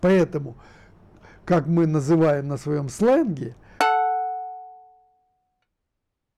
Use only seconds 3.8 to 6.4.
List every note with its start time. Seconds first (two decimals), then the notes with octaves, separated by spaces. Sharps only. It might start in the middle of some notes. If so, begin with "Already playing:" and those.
3.81 A4 F#5